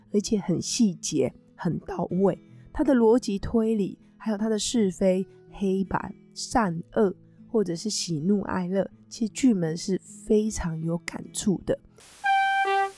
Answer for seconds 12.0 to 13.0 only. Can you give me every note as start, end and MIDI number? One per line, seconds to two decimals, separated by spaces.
12.24 12.65 79
12.65 12.84 67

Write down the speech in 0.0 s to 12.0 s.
而且很细节、很到位。他的逻辑推理，还有他的是非黑白、善恶。或者是喜怒哀乐，其实巨门是非常有感触的，